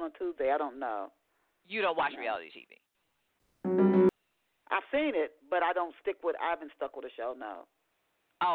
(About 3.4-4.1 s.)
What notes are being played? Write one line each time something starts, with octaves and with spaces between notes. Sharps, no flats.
F#3
G3
F#3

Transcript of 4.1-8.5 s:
I've seen it, but I don't stick with. I haven't stuck with a show. No. Oh,